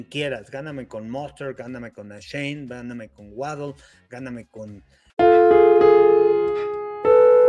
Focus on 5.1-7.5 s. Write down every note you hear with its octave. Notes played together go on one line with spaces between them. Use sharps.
F4 A4
G#4
G#4
A4 B4